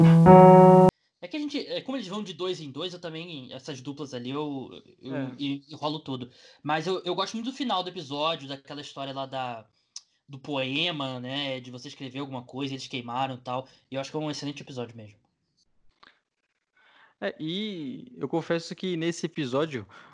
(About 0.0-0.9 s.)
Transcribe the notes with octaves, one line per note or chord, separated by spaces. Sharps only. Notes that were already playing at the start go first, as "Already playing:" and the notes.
Already playing: E3
F#3